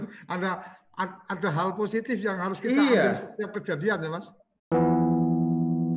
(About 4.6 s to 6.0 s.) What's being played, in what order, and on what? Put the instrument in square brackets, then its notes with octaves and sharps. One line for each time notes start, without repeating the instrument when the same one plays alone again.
[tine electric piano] E3 F3 B3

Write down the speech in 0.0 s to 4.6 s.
ada ada hal positif yang harus kita iya. ambil setiap kejadian ya, Mas.